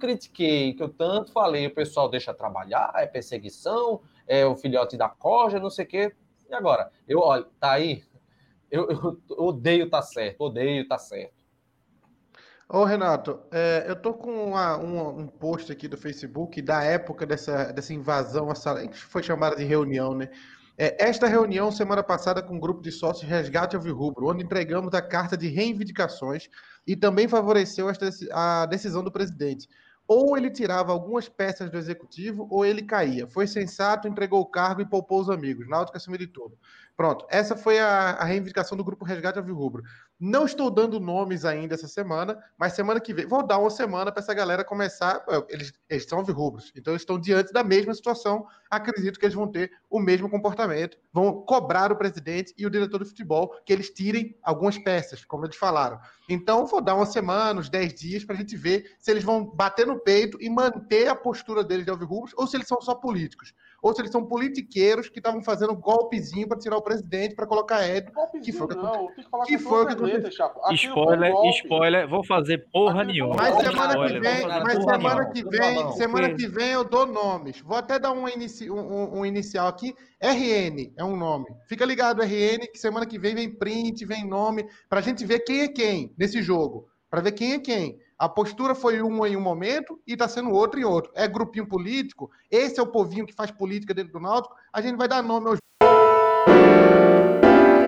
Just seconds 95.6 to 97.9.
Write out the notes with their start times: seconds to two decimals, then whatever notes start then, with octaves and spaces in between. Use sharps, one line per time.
95.81 A4 B4 E5 F5
96.47 F3 G3 A3 A#3 D4 F#4
97.43 B3 C#4 D4 E4 F4 G4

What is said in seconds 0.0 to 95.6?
critiquei, que eu tanto falei, o pessoal deixa trabalhar, é perseguição, é o filhote da corja, não sei o quê. E agora? Eu, olha, tá aí. Eu, eu odeio tá certo, odeio tá certo. Ô, Renato, é, eu tô com uma, um, post aqui do Facebook da época dessa, dessa invasão, essa, que foi chamada de reunião, né? É, esta reunião, semana passada, com um grupo de sócios Resgate Alvirrubro, onde entregamos a carta de reivindicações e também favoreceu esta, a decisão do presidente. Ou ele tirava algumas peças do executivo, ou ele caía. Foi sensato, entregou o cargo e poupou os amigos. Náutico acima de tudo. Pronto, essa foi a, a reivindicação do Grupo Resgate Alvirrubro. Não estou dando nomes ainda essa semana, mas semana que vem, vou dar uma semana para essa galera começar. Eles, eles são alvirrubros, então estão diante da mesma situação. Acredito que eles vão ter o mesmo comportamento, vão cobrar o presidente e o diretor do futebol que eles tirem algumas peças, como eles falaram. Então, vou dar uma semana, uns 10 dias, para a gente ver se eles vão bater no peito e manter a postura deles de alvirrubros ou se eles são só políticos ou se eles são politiqueiros que estavam fazendo golpezinho para tirar o presidente para colocar Ed. Que foi o que, não, que, foi o que aconteceu. Spoiler, um spoiler, vou fazer porra nenhuma. Mas semana que vem, mas semana que vem, semana que vem eu dou nomes. Vou até dar um, inici, um, um inicial aqui. RN é um nome. Fica ligado, RN, que semana que vem vem print, vem nome, para a gente ver quem é quem nesse jogo. Para ver quem é quem. A postura foi uma em um momento e está sendo outra em outro. É grupinho político, esse é o povinho que faz política dentro do Náutico. A gente vai dar nome aos